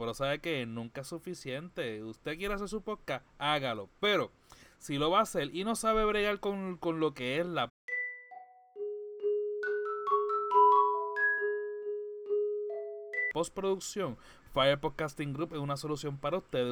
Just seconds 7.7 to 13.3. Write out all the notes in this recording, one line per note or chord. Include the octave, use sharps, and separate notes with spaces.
B4 B6
F#5
G#4
G#4
G#4 F#6
E6
G#4 C#6
E6
G#4 B5
C#6
E5
G#6
G#4
G#4
G#4
E5
B4 B6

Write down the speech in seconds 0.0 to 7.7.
Pero sabe que nunca es suficiente. Usted quiere hacer su podcast, hágalo. Pero si lo va a hacer y no sabe bregar con, con lo que es la